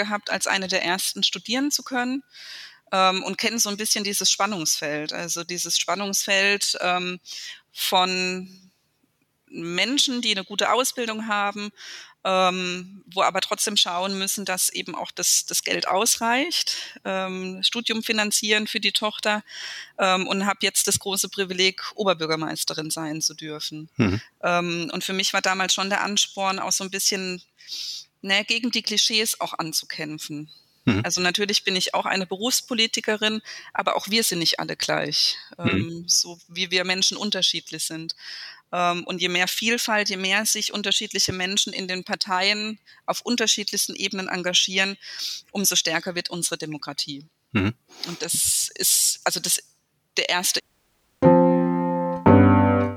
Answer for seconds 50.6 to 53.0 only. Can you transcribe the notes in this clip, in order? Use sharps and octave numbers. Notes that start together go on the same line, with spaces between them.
F3 C4
G2 B3 C#4